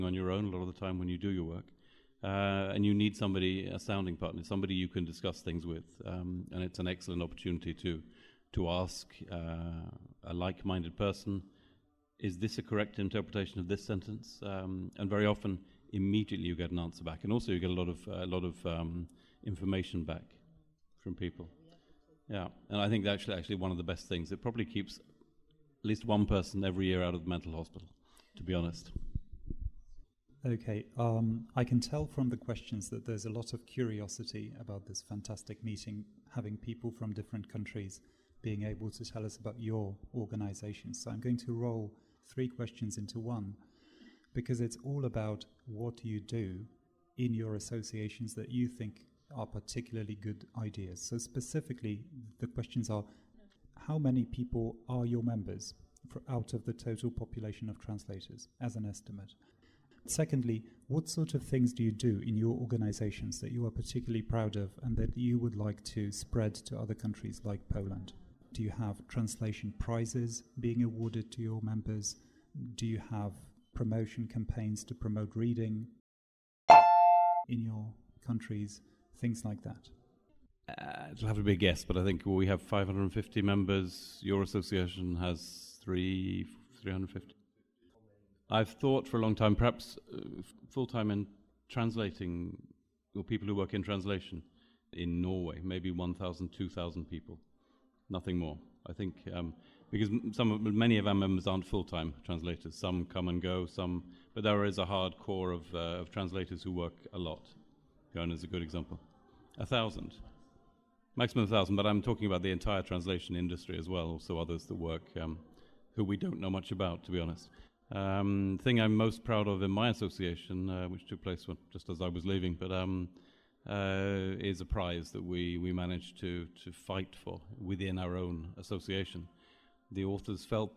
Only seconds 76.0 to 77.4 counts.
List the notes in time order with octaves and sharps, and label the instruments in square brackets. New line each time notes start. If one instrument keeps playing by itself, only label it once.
[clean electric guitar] F5 A5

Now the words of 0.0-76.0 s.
on your own a lot of the time when you do your work. Uh, and you need somebody, a sounding partner, somebody you can discuss things with, um, and it's an excellent opportunity to to ask uh, a like-minded person is this a correct interpretation of this sentence? Um, and very often, immediately you get an answer back, and also you get a lot of a lot of um, information back from people. Yeah, and I think that's actually actually one of the best things. It probably keeps at least one person every year out of the mental hospital. To be honest. Okay, um, I can tell from the questions that there's a lot of curiosity about this fantastic meeting, having people from different countries being able to tell us about your organization. So I'm going to roll three questions into one because it's all about what you do in your associations that you think are particularly good ideas. So, specifically, the questions are how many people are your members out of the total population of translators, as an estimate? Secondly, what sort of things do you do in your organizations that you are particularly proud of and that you would like to spread to other countries like Poland? Do you have translation prizes being awarded to your members? Do you have promotion campaigns to promote reading